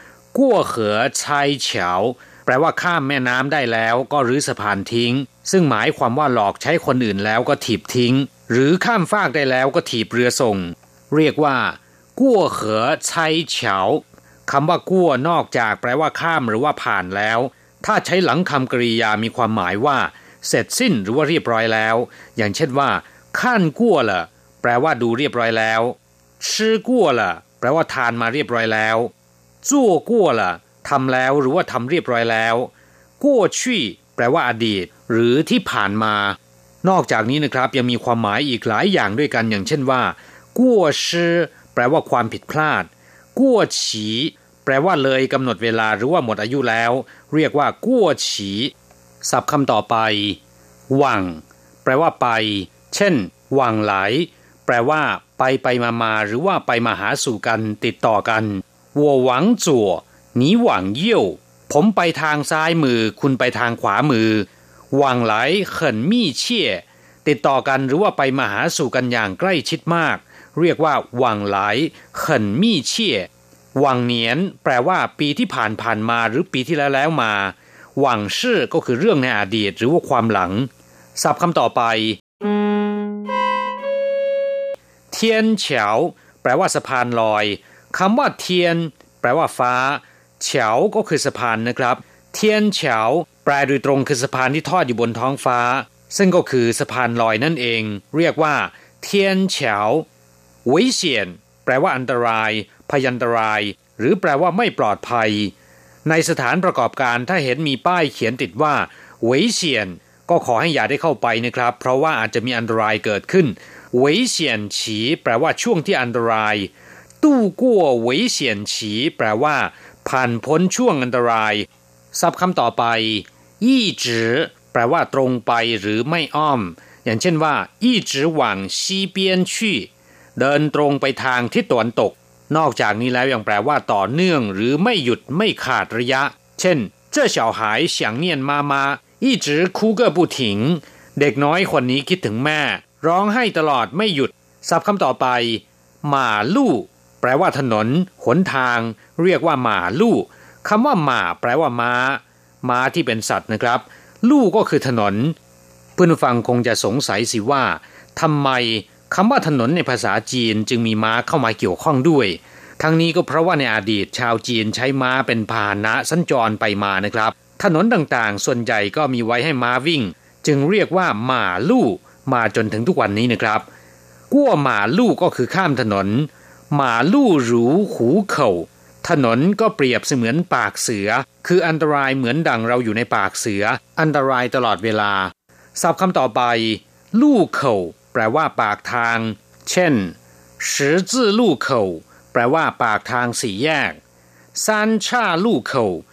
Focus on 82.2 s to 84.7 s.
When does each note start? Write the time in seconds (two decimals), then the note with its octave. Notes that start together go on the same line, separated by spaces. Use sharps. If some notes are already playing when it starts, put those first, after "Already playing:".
82.42 G#3
83.27 C5 B5
83.79 C#5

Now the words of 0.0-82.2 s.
กู้เหอชายเฉาแปลว่าข้ามแม่น้ำได้แล้วก็รื้อสะพานทิ้งซึ่งหมายความว่าหลอกใช้คนอื่นแล้วก็ถีบทิ้งหรือข้ามฟากได้แล้วก็ถีบเรือส่งเรียกว่ากู้เหอใช้เฉาคำว่ากู้นอกจากแปลว่าข้ามหรือว่าผ่านแล้วถ้าใช้หลังคำกริยามีความหมายว่าเสร็จสิ้นหรือว่าเรียบร้อยแล้วอย่างเช่นว่าขั้นกู้ละแปลว่าดูเรียบร้อยแล้วชื่อกู้ละแปลว่าทานมาเรียบร้อยแล้วจั่วกู้ละทำแล้วหรือว่าทำเรียบร้อยแล้วกู้ชี่แปลว่าอดีต หรือที่ผ่านมานอกจากนี้นะครับยังมีความหมายอีกหลายอย่างด้วยกันอย่างเช่นว่ากู้ชื่อแปลว่าความผิดพลาดกู้ฉีแปลว่าเลยกำหนดเวลาหรือว่าหมดอายุแล้วเรียกว่ากั้วฉีศัพท์คำต่อไปหวังแปลว่าไปเช่นหวังไหลแปลว่าไปไปมามาหรือว่าไปมาหาสู่กันติดต่อกันวัวหวังจั่วหนีหวังเยี่ยวผมไปทางซ้ายมือ คุณไปทางขวามือหวังไหลเขินมี่เชี่ยติดต่อกันหรือว่าไปมาหาสู่กันอย่างใกล้ชิดมากเรียกว่าหวังไหลเขินมี่เชี่ยวังเหนียนแปลว่าปีที่ผ่านผ่านมาหรือปีที่แล้วแล้วมาหวังชื่อก็คือเรื่องในอดีตหรือว่าความหลังศัพท์คำต่อไป